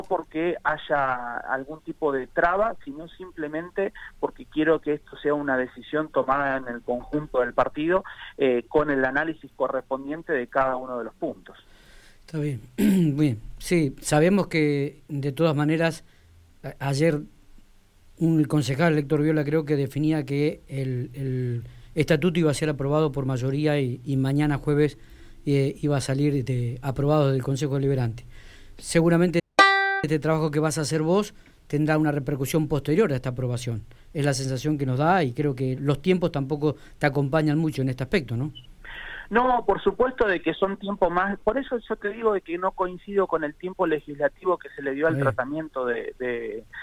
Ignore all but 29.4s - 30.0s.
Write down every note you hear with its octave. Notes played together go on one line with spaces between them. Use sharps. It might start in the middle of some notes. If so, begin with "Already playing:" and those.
G4